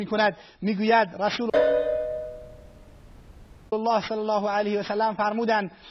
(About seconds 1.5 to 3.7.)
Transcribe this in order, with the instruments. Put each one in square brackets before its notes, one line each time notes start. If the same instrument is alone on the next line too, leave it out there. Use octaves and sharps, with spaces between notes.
[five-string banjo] B4 D5 D#5 F5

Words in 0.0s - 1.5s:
می کند می‌گوید رسول